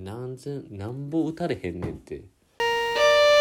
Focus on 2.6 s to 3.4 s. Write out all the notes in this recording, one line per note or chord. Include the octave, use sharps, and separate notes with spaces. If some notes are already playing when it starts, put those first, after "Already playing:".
Already playing: A#4
D5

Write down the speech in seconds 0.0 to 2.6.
何千何本打たれへんねんって。